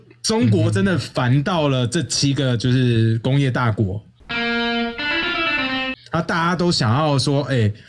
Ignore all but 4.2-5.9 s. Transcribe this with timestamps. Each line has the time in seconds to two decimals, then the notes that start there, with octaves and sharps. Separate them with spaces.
4.31 A#3
4.99 D4
5.11 E4
5.23 F4
5.35 E4
5.47 D4
5.58 C4
5.69 C4